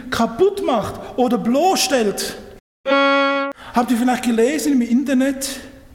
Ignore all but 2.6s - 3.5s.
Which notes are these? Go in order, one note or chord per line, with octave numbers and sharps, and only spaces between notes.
C#4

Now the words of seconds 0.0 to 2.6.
kaputt macht oder bloßstellt.